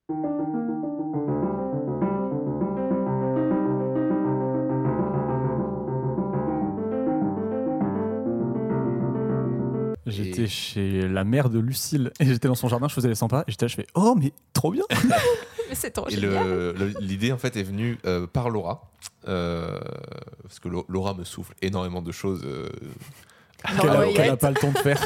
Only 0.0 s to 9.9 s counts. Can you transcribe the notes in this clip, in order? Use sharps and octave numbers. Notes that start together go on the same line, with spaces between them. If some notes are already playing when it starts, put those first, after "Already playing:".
D#3
D4
D#3
A#3
D#3
D4
D#3
D3
D2
G3
C4
D3
D2
G3
C4
D3
D2
G3
C4
G3
C3
C4
D#4
G3
C3
C4
D#4
G3
C3
C4
D#4
C3
D2
G3
D2
C3
D2
G3
D2
C3
D2
G3
D2
D#3
G2
A3
C4
D#3
G2
A3
C4
D#3
G2
A3
C4
A#2
C2
A3
C2
A#2
C2
A3
C2
A#2
C2
A3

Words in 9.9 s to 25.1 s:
J'étais Et- chez la mère de Lucille et j'étais dans son jardin, je faisais les 100 pas et j'étais là, je fais Oh, mais trop bien Mais c'est trop Et génial. le- le- l'idée en fait est venue euh, par Laura. euh, parce que Laura me souffle énormément de choses euh, Qu'elle a, l'oreillette. qu'elle a pas le temps de faire.